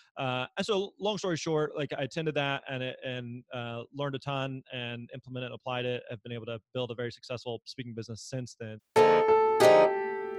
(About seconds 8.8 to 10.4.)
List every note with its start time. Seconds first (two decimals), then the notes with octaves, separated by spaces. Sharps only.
8.96 D3 F3 A#3 D#4 G#4 A4
9.28 A4
9.60 D3 F3 A#3 D#4 G4 G#4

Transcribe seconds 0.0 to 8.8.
Uh, and so, long story short, like I attended that and it, and uh, learned a ton and implemented and applied it. I've been able to build a very successful speaking business since then.